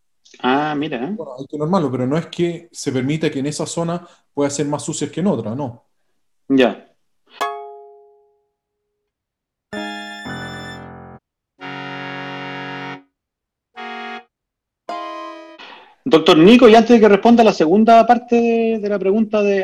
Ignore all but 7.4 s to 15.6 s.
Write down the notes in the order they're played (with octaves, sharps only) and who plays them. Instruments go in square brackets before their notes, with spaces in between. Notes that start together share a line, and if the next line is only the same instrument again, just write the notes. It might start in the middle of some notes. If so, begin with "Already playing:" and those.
[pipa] G#4 F5 C#6
[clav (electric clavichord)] G#3 D#4 [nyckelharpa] F5 G#5 [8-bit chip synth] A6
[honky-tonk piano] F1 F#6 [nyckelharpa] D4
[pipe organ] C#3 F#3 A#4
A#3 F#4 G#4
[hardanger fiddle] E4 D#5 [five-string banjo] G#4 F5 [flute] C6